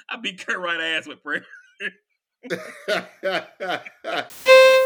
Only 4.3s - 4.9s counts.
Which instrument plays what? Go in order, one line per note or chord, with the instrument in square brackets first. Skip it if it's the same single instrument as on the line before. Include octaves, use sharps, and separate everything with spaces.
[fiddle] C5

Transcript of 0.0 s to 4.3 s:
I beat Kurt Wright ass with Prairie.